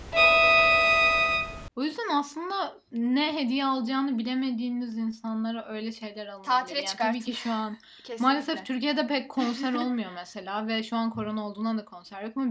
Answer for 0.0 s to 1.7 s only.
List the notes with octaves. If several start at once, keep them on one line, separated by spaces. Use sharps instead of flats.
E5 D#6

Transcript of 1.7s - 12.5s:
O yüzden aslında ne hediye alacağını bilemediğiniz insanlara öyle şeyler alınabilir. Tatile Yani çıkartın. Tabii ki şu an maalesef Türkiye'de pek konser olmuyor mesela ve şu an korona olduğundan da konser yok ama